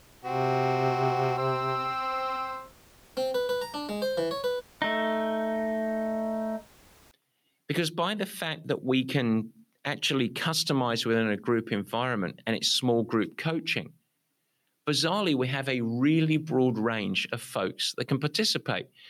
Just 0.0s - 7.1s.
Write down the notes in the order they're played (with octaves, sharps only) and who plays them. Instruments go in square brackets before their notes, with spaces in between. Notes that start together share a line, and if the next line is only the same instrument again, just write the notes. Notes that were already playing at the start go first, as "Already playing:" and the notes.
[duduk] C3 [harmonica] C4 F#4
[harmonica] C4 C5 E6
[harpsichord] C4
B4
B4
A#5
D4
G#3
C5
E3
C#5
B4
[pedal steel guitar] A3 D#4